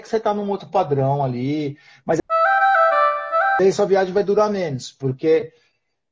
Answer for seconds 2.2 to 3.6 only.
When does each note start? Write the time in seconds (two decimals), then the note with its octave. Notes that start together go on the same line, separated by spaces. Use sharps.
2.30 E5
2.45 G5
2.61 G5
2.75 E5
2.92 D5
3.32 E5
3.41 G5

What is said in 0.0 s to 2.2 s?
que você tá num outro padrão ali, mas